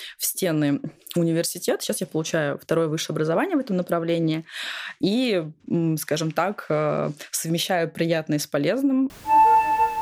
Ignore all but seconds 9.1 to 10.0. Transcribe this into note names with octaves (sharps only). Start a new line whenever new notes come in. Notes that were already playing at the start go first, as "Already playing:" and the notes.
D#4 A5
A#4
D#4
A#4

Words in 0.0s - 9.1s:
в стены университета. Сейчас я получаю второе высшее образование в этом направлении. И, скажем так, э, совмещаю приятное с полезным.